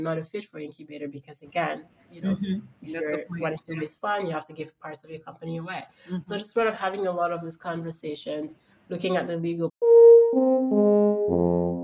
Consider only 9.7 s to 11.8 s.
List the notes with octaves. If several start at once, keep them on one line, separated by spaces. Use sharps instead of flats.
A#4
C4
G#3
F2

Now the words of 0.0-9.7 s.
not a fit for incubator because again, you know, mm-hmm. if you're wanting to raise fund, you have to give parts of your company away. Mm-hmm. So just sort of having a lot of these conversations, looking at the legal